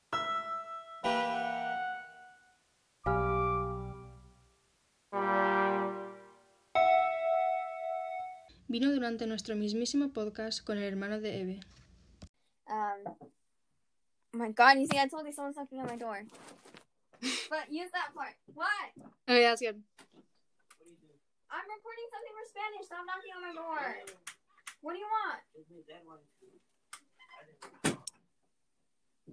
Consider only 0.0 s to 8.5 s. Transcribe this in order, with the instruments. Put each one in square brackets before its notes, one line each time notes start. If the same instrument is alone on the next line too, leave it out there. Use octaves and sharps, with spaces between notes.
[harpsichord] E5 [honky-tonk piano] E6
[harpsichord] E3 A#3 G4 [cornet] B4
[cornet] F#5
[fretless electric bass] B1 [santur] G3 E6 [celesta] F5 G#5 F6 [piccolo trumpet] D6
[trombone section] A#2 G3
[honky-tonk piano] E5 [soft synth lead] F#5